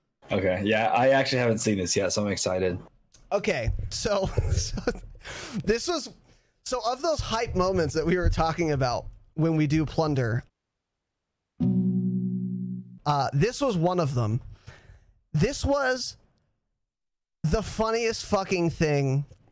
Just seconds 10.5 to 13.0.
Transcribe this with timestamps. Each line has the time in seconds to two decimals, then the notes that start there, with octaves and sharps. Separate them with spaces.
11.60 B2 F#3 G3 B3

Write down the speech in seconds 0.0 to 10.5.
Okay, yeah, I actually haven't seen this yet, so I'm excited. Okay, so, so this was so of those hype moments that we were talking about when we do plunder.